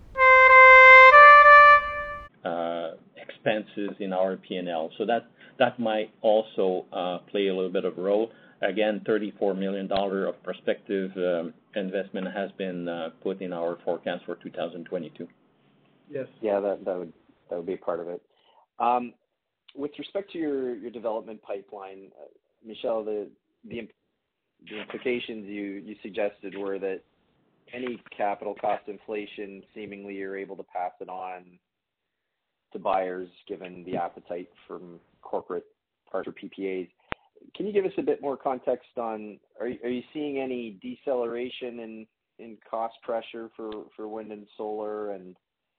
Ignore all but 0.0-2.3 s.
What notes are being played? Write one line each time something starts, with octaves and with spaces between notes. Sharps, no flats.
C5
C5
D5
D5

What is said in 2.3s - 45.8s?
Uh, expenses in our P&L. So that might also uh, play a little bit of role. Again, $34 million of prospective uh, investment has been put in our forecast for 2022. Yes. Yeah, that would be a part of it. Um, with respect to your development pipeline, Michel, the implications you suggested were that any capital cost inflation, seemingly you're able to pass it on to buyers given the appetite from corporate partner PPAs. Can you give us a bit more context on are you seeing any deceleration in cost pressure for wind and solar and